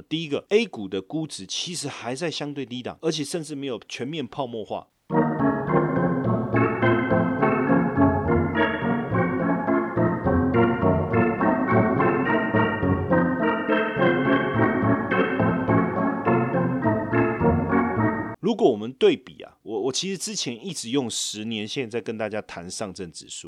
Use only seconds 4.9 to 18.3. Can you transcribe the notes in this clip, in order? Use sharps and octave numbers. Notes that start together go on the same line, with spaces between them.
D#3 F#3 A#3 D#4
C#3 A3 C#4
D#3 F#3 C4 F4
C#3 F3 C4
A#2 F#3 A3
A#2 A3 C#4 F#4 A4
A#2 A3 C4 F4 C5
A2 F3 A3 C4
C#3 A3 C4 F#4 A4
C#3 F3 A#3 C#4
F#2 C#3 A3 C#4
F2 D#3 A#3 F4
A3 D#4 A#4 C#5
C#3 F#3 A#3
A2 F3 C4 F#4
F3 A3 C#4
A3 C#4 F4
A#2 F3 A3 D#4
F2 C#3 F#3 C4
A#2 F#3 A#3 F4 A#4
F#2 D#3 F#3 A3
A2 F#3 A#3 F4 A4
F#3 A3 C4 D#4
A2 F#3 A3 C4 F#4
C#3 F#3 C4 F4 A4
A3 D#4 A#4
A2 F#3 A3 D#4 A#4
F#2 C#3 F#3
F3 C4 D#4
A3 D#4 A#4
A3 D#4 A4 C5
C#3 F#3 C4 F4 C5
C#3 A3 C#4 F#4 C5
A2 A3 C4 D#4 F#4
A2 F#3 A3 C#4
F#3 C4 F#4 A4 C5
A2 F3 A3 C4
A2 F3 A3 C#4 F#4
F#3 A3 C#4
C3 F#3 A#3 F4 A4
C3 F3 C4
A2 A3 D#4
A#2 A3 C#4 F4 A4
F2 D#3 F#3 A#3
F#3 A#3 C#4 F#4
A2 A3 D#4